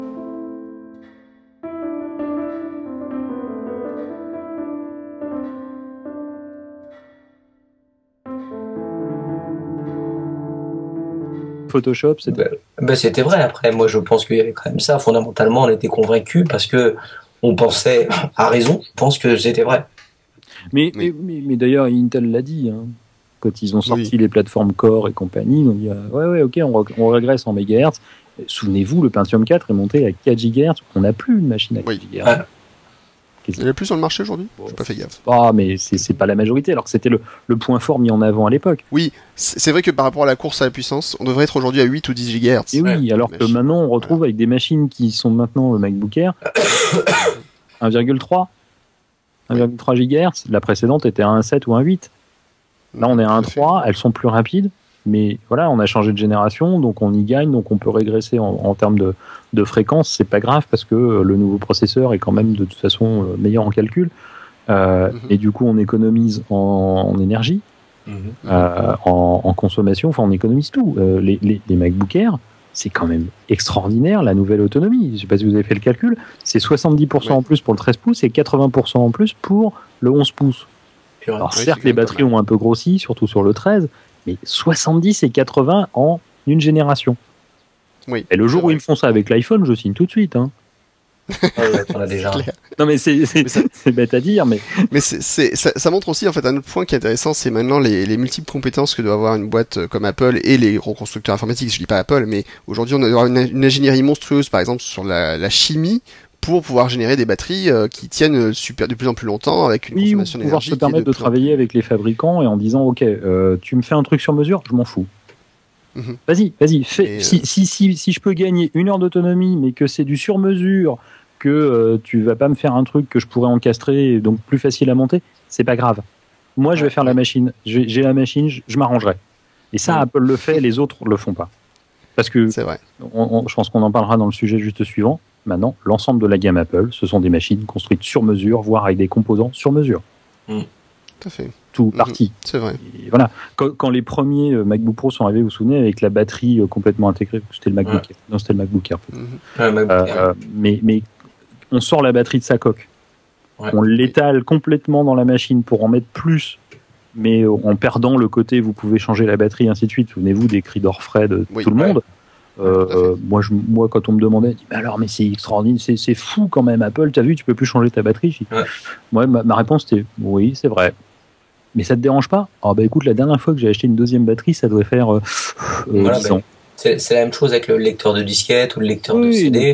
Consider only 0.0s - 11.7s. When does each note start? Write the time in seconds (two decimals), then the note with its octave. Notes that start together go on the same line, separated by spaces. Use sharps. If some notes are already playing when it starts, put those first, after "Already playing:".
Already playing: A3 C4
0.17 E4
1.63 E4
1.82 D4
2.01 D4
2.19 D4
2.37 E4
2.62 D4
2.86 C4
3.01 D4
3.11 C4
3.29 B3
3.47 A3
3.66 B3
3.85 D4
4.09 E4
4.33 E4
4.58 D4
5.21 D4
5.31 C4
6.05 D4
8.26 C4
8.51 A3
8.76 E3
9.00 D3
9.10 E3
9.19 D3
9.29 E3
9.39 D3
9.48 E3
9.58 D3
9.68 E3
9.78 D3
9.87 E3
9.97 D3
10.07 E3
10.17 D3
10.26 E3
10.36 D3
10.47 E3
10.72 E3
10.96 E3
11.11 E3
11.21 D3